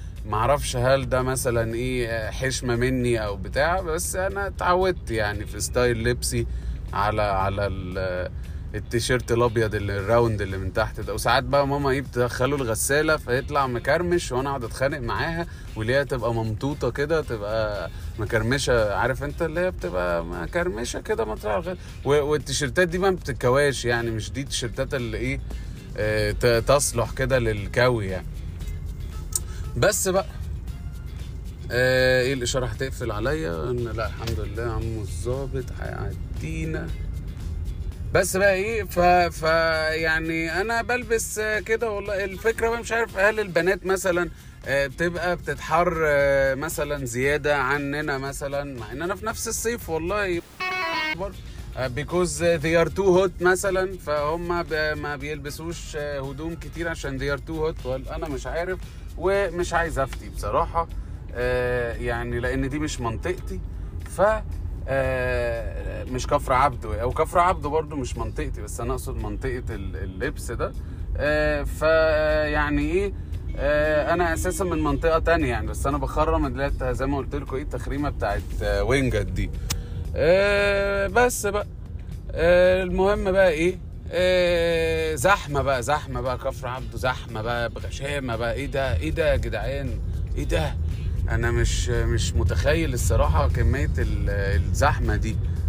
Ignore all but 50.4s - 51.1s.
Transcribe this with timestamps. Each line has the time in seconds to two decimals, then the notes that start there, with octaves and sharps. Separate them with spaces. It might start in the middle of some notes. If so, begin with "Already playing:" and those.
50.61 F#4
50.71 F#4
50.82 E4
50.93 D#4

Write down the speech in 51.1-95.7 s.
برضه بيكوز they are too hot مثلا فهم ما بيلبسوش آه، هدوم كتير عشان they are too hot أنا مش عارف ومش عايز افتي بصراحة آه، يعني لأن دي مش منطقتي ف آه، مش كفر عبده. أو كفر عبده برضو مش منطقتي بس أنا أقصد منطقة ال- اللبس ده. ف يعني إيه؟ آه، أنا أساسا من منطقة تانية يعني بس أنا بخرم هي زي ما قلت لكم إيه التخريمة بتاعت آه، وينجت دي. آه، بس بقى. آه، المهم بقى إيه؟ آه، زحمة بقى زحمة بقى كفر عبده زحمة بقى بغشامة بقى. إيه ده؟ إيه ده يا جدعان؟ إيه ده؟ أنا مش مش متخيل الصراحة كمية ال- الزحمة دي.